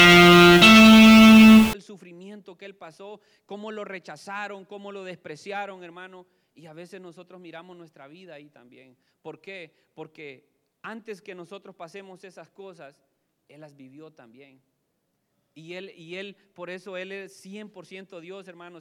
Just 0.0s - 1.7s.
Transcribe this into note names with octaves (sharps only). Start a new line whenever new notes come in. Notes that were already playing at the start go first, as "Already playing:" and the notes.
Already playing: F3
A3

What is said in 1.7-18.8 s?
el sufrimiento que Él pasó, cómo lo rechazaron, cómo lo despreciaron, hermano. Y a veces nosotros miramos nuestra vida ahí también. ¿Por qué? Porque antes que nosotros pasemos esas cosas, Él las vivió también. Y él, y él, por eso Él es 100% Dios, hermano.